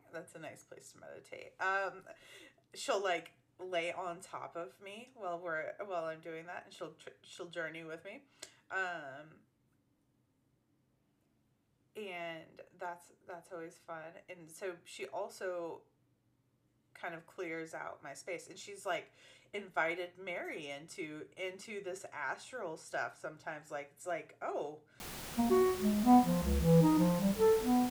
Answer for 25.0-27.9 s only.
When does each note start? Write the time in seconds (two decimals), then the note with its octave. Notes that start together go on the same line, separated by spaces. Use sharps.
25.38 A#3
25.51 F#4
25.80 G#3
26.05 B3
26.24 F3
26.44 C#2
26.61 E3
26.83 D#4
26.99 F3
27.20 G3
27.38 A4
27.61 B3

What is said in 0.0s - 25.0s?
That's a nice place to meditate. Um, she'll like lay on top of me while we're while I'm doing that, and she'll she'll journey with me. Um, and that's that's always fun. And so she also kind of clears out my space. And she's like invited Mary into into this astral stuff sometimes like it's like, "Oh,